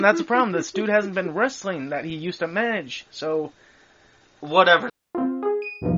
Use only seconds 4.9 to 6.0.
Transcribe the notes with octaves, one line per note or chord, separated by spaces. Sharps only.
C4 F4
G#4
D#7
E2 G2 B2 D#3 F3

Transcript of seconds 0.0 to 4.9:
That's the problem. This dude hasn't been wrestling that he used to manage. So Whatever.